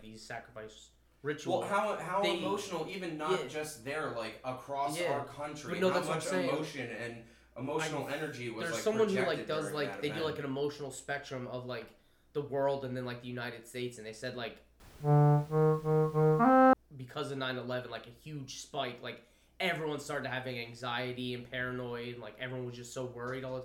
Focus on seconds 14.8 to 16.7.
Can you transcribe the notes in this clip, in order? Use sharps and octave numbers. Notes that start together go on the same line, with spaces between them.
D3
D#3
D#3
D#3
A#3
C4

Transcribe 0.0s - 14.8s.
these sacrifice rituals. Well, how how They- emotional, even not Yeah. just there, like across Yeah. our country, But no, how that's what I'm much saying. emotion and emotional energy was There's like someone who like does like that they do like an emotional spectrum of like the world and then like the United States, and they said like